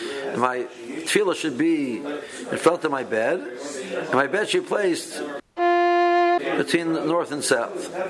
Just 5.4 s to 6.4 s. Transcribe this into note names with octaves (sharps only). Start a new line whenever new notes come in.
F4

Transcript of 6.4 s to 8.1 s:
between north and south.